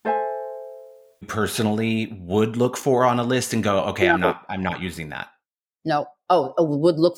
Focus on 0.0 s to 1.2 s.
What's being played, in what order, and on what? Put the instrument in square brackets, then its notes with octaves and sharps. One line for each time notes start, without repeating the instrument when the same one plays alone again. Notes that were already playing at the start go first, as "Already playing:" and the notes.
[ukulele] A4 C5 E5 G#5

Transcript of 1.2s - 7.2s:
personally would look for on a list and go, okay, I'm not I'm not using that. No. Oh, oh, would look